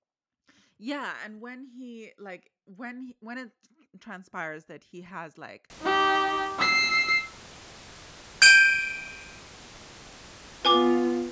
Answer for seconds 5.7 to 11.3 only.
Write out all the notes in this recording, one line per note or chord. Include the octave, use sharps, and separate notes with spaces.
D#4 G4
E6 C7
G6 D7 D#7
B3 F4 B4 G#5 D6